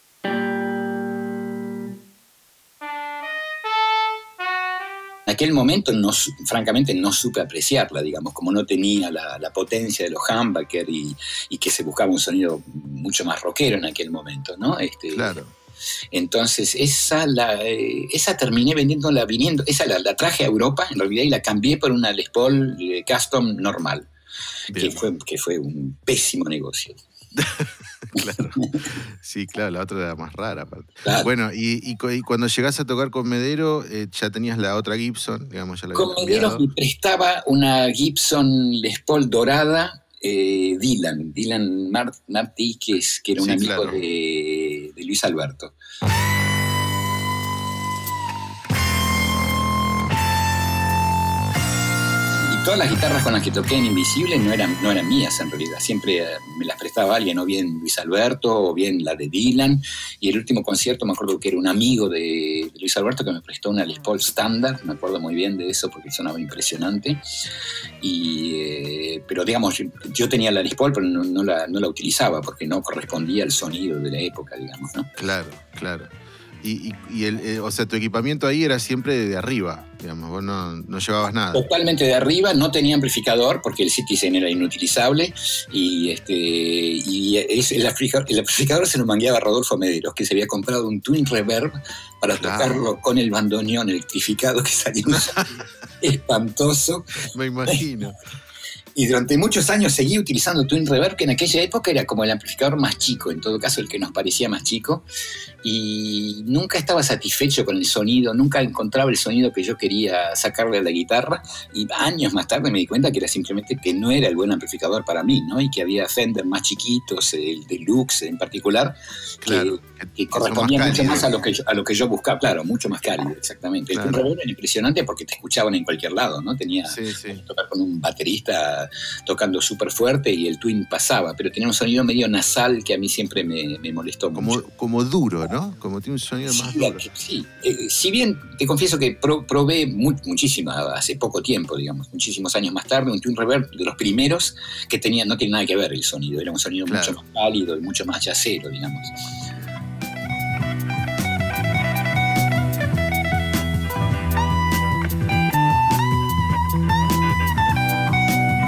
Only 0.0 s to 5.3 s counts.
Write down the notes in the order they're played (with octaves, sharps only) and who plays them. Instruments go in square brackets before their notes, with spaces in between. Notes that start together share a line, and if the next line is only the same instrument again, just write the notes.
[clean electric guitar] A#2 G3
[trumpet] D4
D#5
A4
F#4
G4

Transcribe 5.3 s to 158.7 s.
aquel momento no, francamente no supe apreciarla, digamos, como no tenía la, la potencia de los humbucker y, y, que se buscaba un sonido mucho más rockero en aquel momento, ¿no? Este, claro. Entonces, esa, la, eh, esa terminé vendiéndola, viniendo, esa la, la, traje a Europa en realidad y la cambié por una Les Paul eh, Custom normal, que fue, que fue un pésimo negocio. claro. Sí, claro, la otra era más rara aparte. Bueno, y, cuando llegás a tocar con Medero, eh, ya tenías la otra Gibson, digamos, ya la Con Medero me prestaba una Gibson Les Paul dorada, eh, Dylan, Dylan Martí, que, es, que era un amigo de, de Luis Alberto. Todas las guitarras con las que toqué en Invisible no eran, no eran mías en realidad, siempre eh, me las prestaba alguien, o bien Luis Alberto, o bien la de Dylan, y el último concierto me acuerdo que era un amigo de, Luis Alberto que me prestó una Les Paul Standard, me acuerdo muy bien de eso porque sonaba impresionante, y, eh, pero digamos, yo tenía la Les Paul pero no, la, no la utilizaba porque no correspondía al sonido de la época, digamos, ¿no? Claro, claro. Y, el, eh, o sea, tu equipamiento ahí era siempre de arriba, digamos, vos no, llevabas nada. Totalmente de arriba, no tenía amplificador porque el Citizen era inutilizable y, este, y el, amplificador, se lo mangueaba a Rodolfo Mederos, que se había comprado un Twin Reverb para tocarlo con el bandoneón electrificado que salió espantoso. Me imagino. Y durante muchos años seguí utilizando Twin Reverb, que en aquella época era como el amplificador más chico, en todo caso el que nos parecía más chico. Y nunca estaba satisfecho con el sonido, nunca encontraba el sonido que yo quería sacarle a la guitarra. Y años más tarde me di cuenta que era simplemente que no era el buen amplificador para mí, ¿no? Y que había Fender más chiquitos, el Deluxe en particular, que, correspondía mucho más a lo, que yo, a lo que yo buscaba. Claro, mucho más cálido, exactamente. El Twin Reverb era impresionante porque te escuchaban en cualquier lado, ¿no? Tenía que tocar con un baterista tocando súper fuerte y el twin pasaba, pero tenía un sonido medio nasal que a mí siempre me, molestó como, mucho. Como duro, ¿no? Como tiene un sonido más duro. Sí, eh, si bien te confieso que probé muchísimo, hace poco tiempo, digamos, muchísimos años más tarde, un twin reverb de los primeros que tenía, no tiene nada que ver el sonido, era un sonido mucho más cálido y mucho más yacero, digamos.